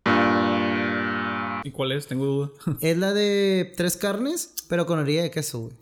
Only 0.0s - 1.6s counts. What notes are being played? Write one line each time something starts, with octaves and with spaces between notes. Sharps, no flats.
G2 A#2